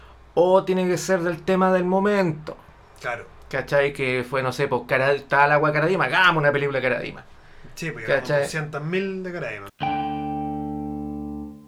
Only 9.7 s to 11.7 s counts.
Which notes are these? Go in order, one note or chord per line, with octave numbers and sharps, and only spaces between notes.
D2 D3 G5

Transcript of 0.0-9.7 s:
O tiene que ser del tema del momento. Claro. ¿Cachai? Que fue, no sé, pues cara, está el agua Caradima, hagamos una película de Caradima. Sí, porque ¿Cachai? 200.000 de Caraima.